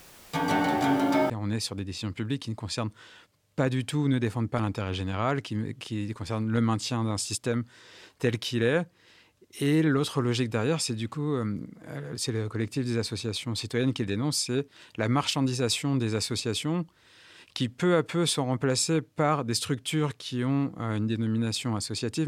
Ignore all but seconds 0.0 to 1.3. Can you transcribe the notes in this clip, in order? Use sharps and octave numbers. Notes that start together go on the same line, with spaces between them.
F2 F3 D4 G#5
A3 D4 F#4 G4
F#3 A5
C#3 G3 D4
F4
G3 D#4 A4